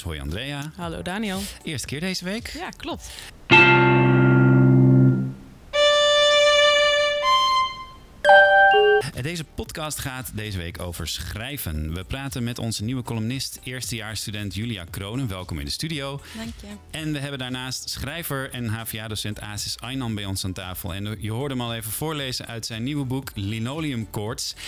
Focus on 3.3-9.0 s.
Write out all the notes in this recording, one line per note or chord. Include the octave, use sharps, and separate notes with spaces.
C2 F4 A5
D5
C6
D5 G5 G6
G#4 F7